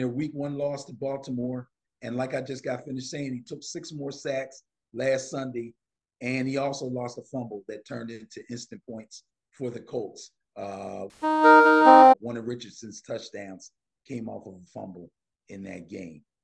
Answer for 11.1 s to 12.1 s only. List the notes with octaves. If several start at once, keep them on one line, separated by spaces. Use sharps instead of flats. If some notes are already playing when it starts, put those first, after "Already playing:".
D#4
A#4
D#4
C4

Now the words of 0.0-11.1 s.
their week one loss to Baltimore. And like I just got finished saying, he took six more sacks last Sunday. And he also lost a fumble that turned into instant points for the Colts. Uh,